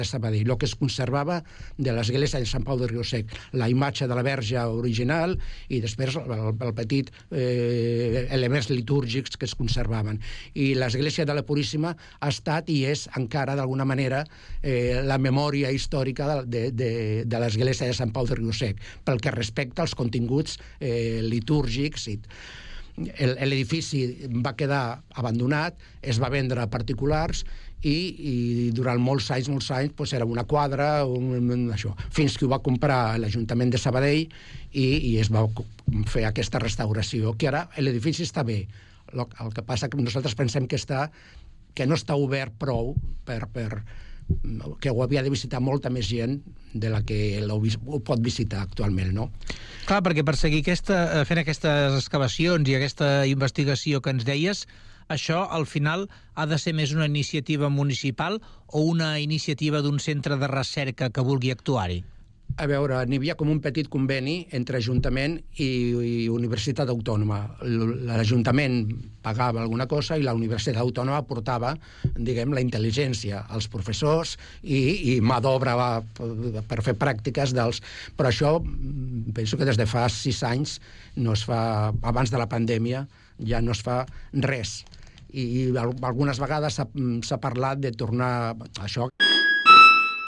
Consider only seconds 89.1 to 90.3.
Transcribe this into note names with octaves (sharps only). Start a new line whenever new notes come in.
G#6
E6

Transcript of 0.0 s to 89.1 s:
de Sabadell, el que es conservava de l'església de Sant Pau de Riusec, la imatge de la verge original i després el, el petit eh, elements litúrgics que es conservaven. I l'església de la Puríssima ha estat i és encara d'alguna manera eh, la memòria històrica de, de l'església de Sant Pau de Riusec, pel que respecta als continguts eh, litúrgics i l'edifici va quedar abandonat, es va vendre a particulars i, i durant molts anys, molts anys, doncs era una quadra, un, un, això, fins que ho va comprar l'Ajuntament de Sabadell i, i es va fer aquesta restauració, que ara l'edifici està bé. El, el que passa que nosaltres pensem que està que no està obert prou per, per, que ho havia de visitar molta més gent de la que ho pot visitar actualment, no? Clar, perquè per seguir aquesta, eh, fent aquestes excavacions i aquesta investigació que ens deies, això al final ha de ser més una iniciativa municipal o una iniciativa d'un centre de recerca que vulgui actuar-hi? A veure, n'hi havia com un petit conveni entre Ajuntament i, i Universitat Autònoma. L'Ajuntament pagava alguna cosa i la Universitat Autònoma portava, diguem, la intel·ligència als professors i, i mà d'obra per fer pràctiques dels... Però això, penso que des de fa sis anys, no es fa, abans de la pandèmia, ja no es fa res i algunes vegades s'ha parlat de tornar... Això,